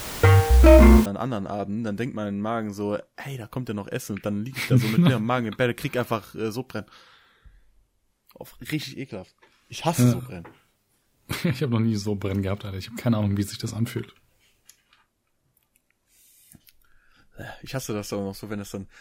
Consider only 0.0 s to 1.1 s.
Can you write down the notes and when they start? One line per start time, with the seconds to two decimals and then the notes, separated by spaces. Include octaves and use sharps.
0.23 G2 A#4 G5
0.50 B1
0.64 E4 D#5
0.78 B2 A3 F4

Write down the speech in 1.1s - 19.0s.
an anderen Abenden, dann denkt mein Magen so, hey, da kommt ja noch Essen und dann liege ich da so mit leerem Magen im Bett, krieg einfach äh, Sodbrennen. Auf, richtig ekelhaft. Ich hasse Ja. Sodbrennen. Ich habe noch nie so brennen gehabt, Alter. Ich habe keine Ahnung, wie sich das anfühlt. Ich hasse das aber noch so, wenn das dann,